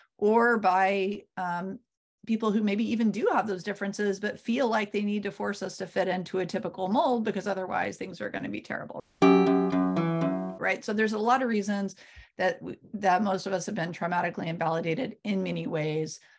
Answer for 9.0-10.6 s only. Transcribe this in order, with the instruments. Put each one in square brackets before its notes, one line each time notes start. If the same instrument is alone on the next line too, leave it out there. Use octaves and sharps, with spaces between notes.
[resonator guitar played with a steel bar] F#2 G4
F#2
F#2
E3
F#2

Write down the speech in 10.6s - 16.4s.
right? So there's a lot of reasons that that most of us have been traumatically invalidated in many ways